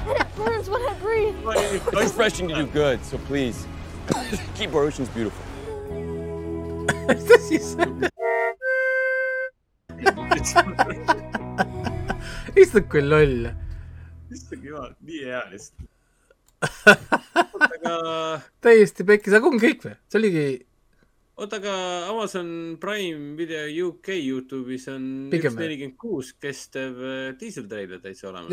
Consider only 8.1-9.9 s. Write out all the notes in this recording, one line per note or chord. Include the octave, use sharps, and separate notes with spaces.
G4 A#4 E5 F5
C5 G6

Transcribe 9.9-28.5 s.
issand, kui loll. issand jumal, nii hea lihtsalt. aga, täiesti pekkis, aga on kõik või? see oligi, oota, aga Amazon Prime Video UK Youtube'is on üks nelikümmend kuus kestev äh, diiseltreiler täitsa olemas.